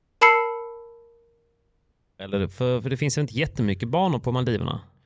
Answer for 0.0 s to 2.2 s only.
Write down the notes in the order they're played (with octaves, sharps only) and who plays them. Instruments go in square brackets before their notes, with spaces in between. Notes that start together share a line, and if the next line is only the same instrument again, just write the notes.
[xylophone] A#4 A5 B5 E6 C7 C#7